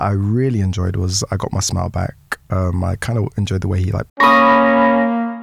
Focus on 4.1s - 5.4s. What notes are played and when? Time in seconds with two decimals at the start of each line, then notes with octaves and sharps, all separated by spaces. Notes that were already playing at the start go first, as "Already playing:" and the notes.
4.20 A#3 C#4 B5 C#6 D#6 A#6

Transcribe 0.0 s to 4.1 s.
I really enjoyed was "I Got My Smile Back." Um, I kind of enjoyed the way he like